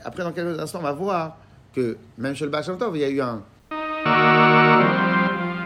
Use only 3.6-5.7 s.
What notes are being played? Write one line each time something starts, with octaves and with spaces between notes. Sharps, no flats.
D#4
D#3 A#3 F#4 D5 C#6 E6
F3 G3 C4
F3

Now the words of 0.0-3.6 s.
Après, dans quelques instants, on va voir que même chez le Baal il y a eu un